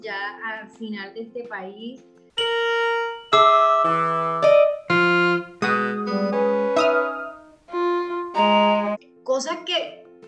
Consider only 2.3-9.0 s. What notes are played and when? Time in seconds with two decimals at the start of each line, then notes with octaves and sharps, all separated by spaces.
2.38 A#4 F#7
3.33 G#4 E5 D6 E6
3.83 E3
4.42 D5 D#5
4.90 F3 F4
5.62 B2 G#3 F#4 D#6
6.07 G3 B3
6.32 C#4 B4
6.76 D#4 E5 D#6 F6
7.71 F4
8.35 G#3 A#5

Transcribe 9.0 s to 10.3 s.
cosas que,